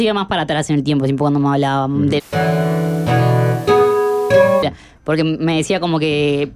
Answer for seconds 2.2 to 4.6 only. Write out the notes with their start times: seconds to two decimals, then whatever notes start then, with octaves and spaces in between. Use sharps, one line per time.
2.32 F#2 D3 E3
3.06 B2 D3 E3
3.67 B3 G#4
4.30 G3 C#5